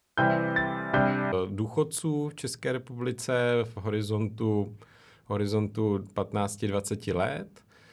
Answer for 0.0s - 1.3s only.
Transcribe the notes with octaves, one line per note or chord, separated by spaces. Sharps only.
C3 E3 G3 C4 G6
A6
C3 G3 D4 G6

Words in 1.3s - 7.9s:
důchodců v České republice v horizontu, horizontu 15-20 let.